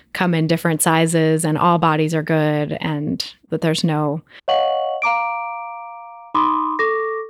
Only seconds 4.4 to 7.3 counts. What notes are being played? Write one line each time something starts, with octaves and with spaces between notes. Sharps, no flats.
C#5 D#5 F5 F#5 C#6 F#7
F5 A#5 D6 D7
D#4 B5 C6 D6 D#6
A4 C#6 D6 A#6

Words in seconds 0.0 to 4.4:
come in different sizes and all bodies are good and that there's no